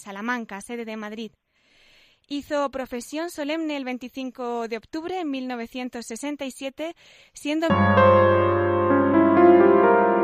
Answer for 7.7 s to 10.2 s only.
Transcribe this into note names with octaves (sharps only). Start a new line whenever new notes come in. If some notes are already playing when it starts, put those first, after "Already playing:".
Already playing: G2 F3 G#3 C#5
C5
C#4
E4
F4
G4
A#4